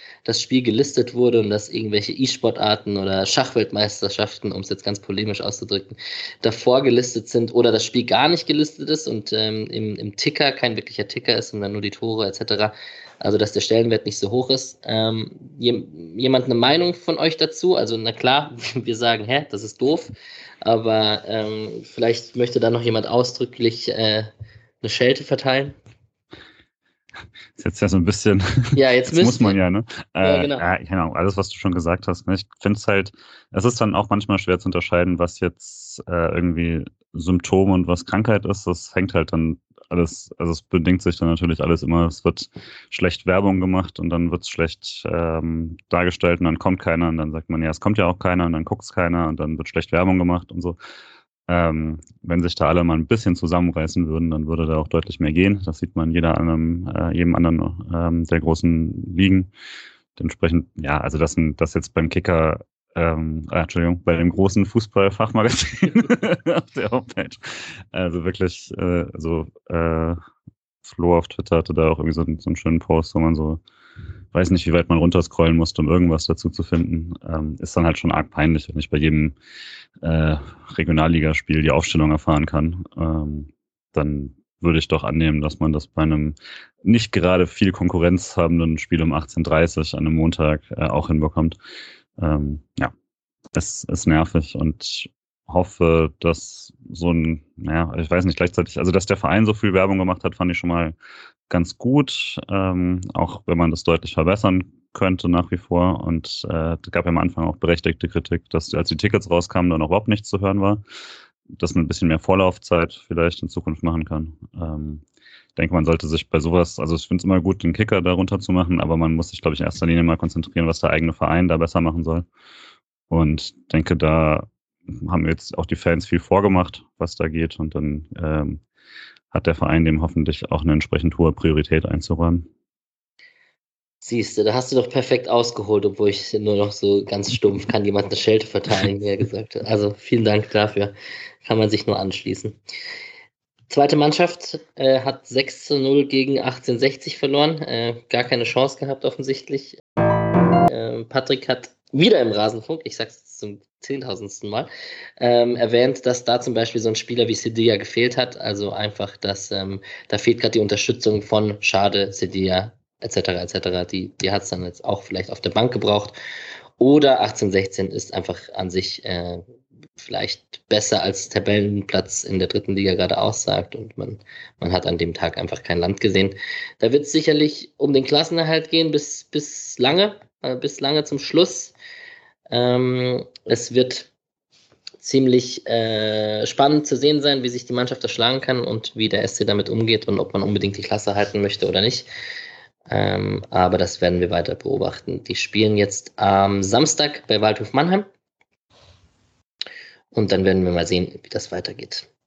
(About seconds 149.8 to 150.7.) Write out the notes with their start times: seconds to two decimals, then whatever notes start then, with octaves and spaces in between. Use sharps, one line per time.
149.97 A1
150.10 B5
150.34 F1
150.52 F5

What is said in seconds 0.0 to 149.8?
das Spiel gelistet wurde und dass irgendwelche E-Sportarten oder Schachweltmeisterschaften, um es jetzt ganz polemisch auszudrücken, davor gelistet sind oder das Spiel gar nicht gelistet ist und ähm, im, im Ticker kein wirklicher Ticker ist, sondern nur die Tore etc. Also dass der Stellenwert nicht so hoch ist. Ähm, jemand eine Meinung von euch dazu? Also na klar, wir sagen, hä, das ist doof, aber ähm, vielleicht möchte da noch jemand ausdrücklich äh, eine Schelte verteilen. Ist jetzt ja so ein bisschen. Ja, jetzt, jetzt muss man ja, ne? Ja, äh, genau. Ja, genau, alles, was du schon gesagt hast. Ne? Ich finde es halt, es ist dann auch manchmal schwer zu unterscheiden, was jetzt äh, irgendwie Symptom und was Krankheit ist. Das hängt halt dann alles, also es bedingt sich dann natürlich alles immer, es wird schlecht Werbung gemacht und dann wird es schlecht ähm, dargestellt und dann kommt keiner und dann sagt man, ja, es kommt ja auch keiner und dann guckt es keiner und dann wird schlecht Werbung gemacht und so. Ähm, wenn sich da alle mal ein bisschen zusammenreißen würden, dann würde da auch deutlich mehr gehen. Das sieht man jeder anderen, äh, jedem anderen ähm, der großen Ligen. Dementsprechend, ja, also das, das jetzt beim Kicker ähm, äh, Entschuldigung, bei dem großen Fußball-Fachmagazin auf der Homepage. Also wirklich, äh, so, äh, Flo auf Twitter hatte da auch irgendwie so, so einen schönen Post, wo man so, weiß nicht, wie weit man runterscrollen musste, um irgendwas dazu zu finden. Ähm, ist dann halt schon arg peinlich, wenn ich bei jedem äh, Regionalligaspiel die Aufstellung erfahren kann. Ähm, dann würde ich doch annehmen, dass man das bei einem nicht gerade viel Konkurrenz habenden Spiel um 18.30 Uhr an einem Montag äh, auch hinbekommt ähm, ja, es ist nervig und hoffe, dass so ein, ja, ich weiß nicht, gleichzeitig, also dass der Verein so viel Werbung gemacht hat, fand ich schon mal ganz gut, ähm, auch wenn man das deutlich verbessern könnte nach wie vor. Und äh, gab ja am Anfang auch berechtigte Kritik, dass als die Tickets rauskamen, dann auch überhaupt nichts zu hören war. Dass man ein bisschen mehr Vorlaufzeit vielleicht in Zukunft machen kann. Ähm, denke, man sollte sich bei sowas, also ich finde es immer gut, den Kicker darunter zu machen, aber man muss sich, glaube ich, in erster Linie mal konzentrieren, was der eigene Verein da besser machen soll. Und denke, da haben jetzt auch die Fans viel vorgemacht, was da geht. Und dann ähm, hat der Verein dem hoffentlich auch eine entsprechend hohe Priorität einzuräumen. Siehst du, da hast du doch perfekt ausgeholt, obwohl ich nur noch so ganz stumpf kann jemand eine Schelte verteidigen, wie er gesagt hat. Also vielen Dank dafür. Kann man sich nur anschließen. Zweite Mannschaft äh, hat 6 zu 0 gegen 1860 verloren. Äh, gar keine Chance gehabt, offensichtlich.